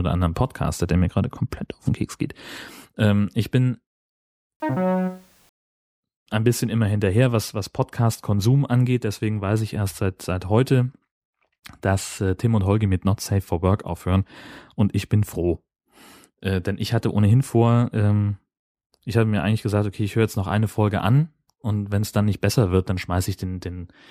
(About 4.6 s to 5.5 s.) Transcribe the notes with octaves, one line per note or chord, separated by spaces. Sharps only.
D#4
C3
F#3